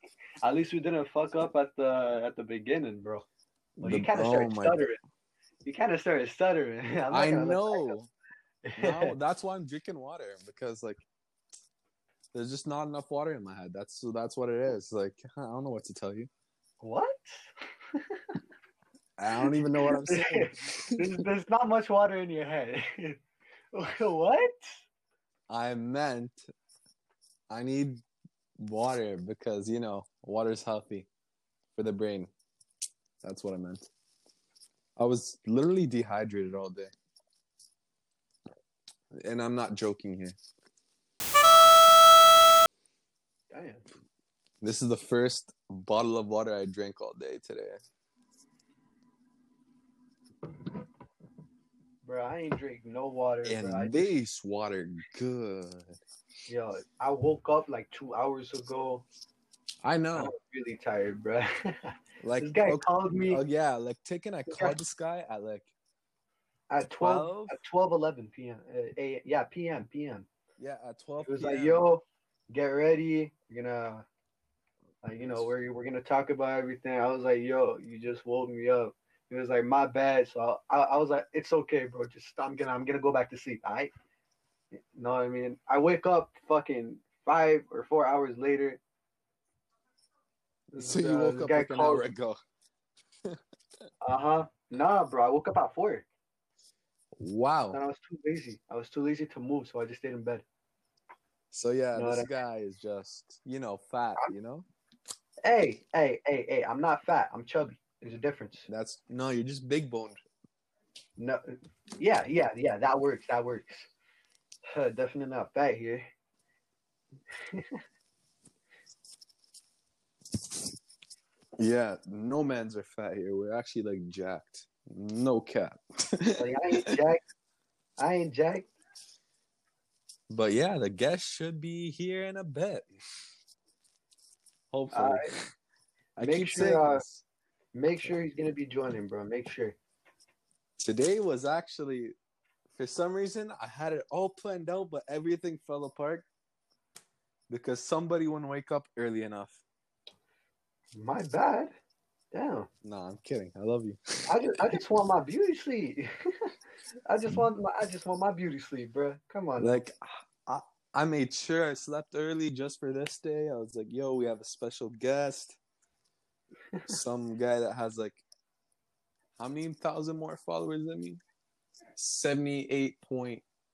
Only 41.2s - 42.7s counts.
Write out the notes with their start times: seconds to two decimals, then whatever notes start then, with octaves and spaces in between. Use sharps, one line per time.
41.35 D5
41.44 E5